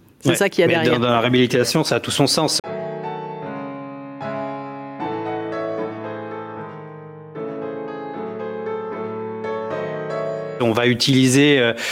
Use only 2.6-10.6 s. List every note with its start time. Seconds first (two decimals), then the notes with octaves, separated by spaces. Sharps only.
2.64 D#3 F#3 A3 E5 G#5
3.03 F#5 A5
3.42 C#3 G#3
4.21 C#3 G#3 E5 G#5
4.99 A2 E3 A3 F#5 A5
5.25 D#5 F#5
5.52 C#5 E5
5.78 A2 E3 A3 A4
6.04 G#4 C5
6.31 A4
6.57 D#3 G#3
7.35 C#3 E3 A3 A4
7.62 G#4 C5
7.88 G#4
8.14 A2 F#3 A3 A4
8.39 G#4 C5
8.66 A4
8.92 A2 F#3 A3 A4
9.44 A4 C#5
9.70 D#3 F#3 A3 C5 D#5
10.10 C#5 E5